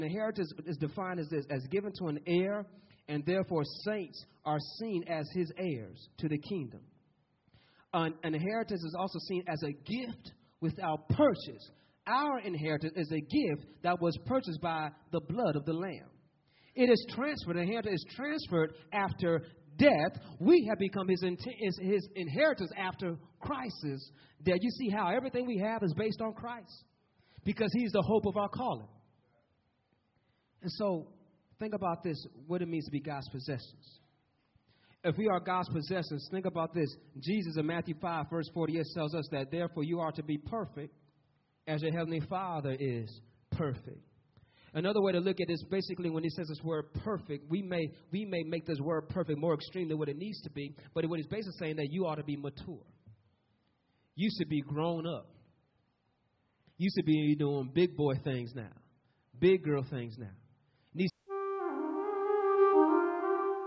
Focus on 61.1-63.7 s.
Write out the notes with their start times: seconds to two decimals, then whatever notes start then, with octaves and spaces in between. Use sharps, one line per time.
61.30 G4
61.62 F4
61.71 C#4
61.78 D#4
61.94 G4
62.04 G#4
62.15 G4
62.25 G#4
62.41 G4
62.57 G4
62.74 D#4
62.90 F4
63.22 G4